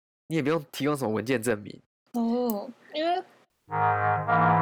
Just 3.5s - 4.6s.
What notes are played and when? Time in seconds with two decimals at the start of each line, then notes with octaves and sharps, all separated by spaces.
3.70 G#2 D#3
4.26 G#2 E3 A#3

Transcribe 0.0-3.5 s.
你也不用提供什么文件证明。哦，因为